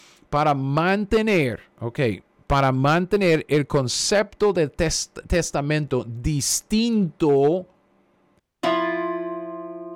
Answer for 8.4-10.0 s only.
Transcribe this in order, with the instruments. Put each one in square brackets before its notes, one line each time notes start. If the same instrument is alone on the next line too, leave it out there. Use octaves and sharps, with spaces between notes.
[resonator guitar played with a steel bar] F3 E4 F4